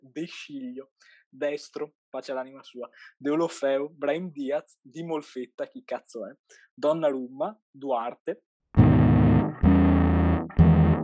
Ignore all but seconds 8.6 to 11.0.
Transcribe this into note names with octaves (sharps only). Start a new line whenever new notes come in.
D2 G#2 B2 D#3
E2 G3 C#4
E2 D#3 E3 G#3